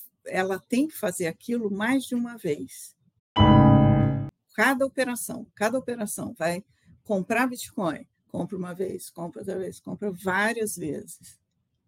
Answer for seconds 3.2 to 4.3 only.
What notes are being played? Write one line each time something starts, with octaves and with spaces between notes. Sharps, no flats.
A1 G#2 C#3 D#4 B5 F#7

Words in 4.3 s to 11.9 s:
Cada operação, cada operação vai comprar Bitcoin, compra uma vez, compra outra vez, compra várias vezes.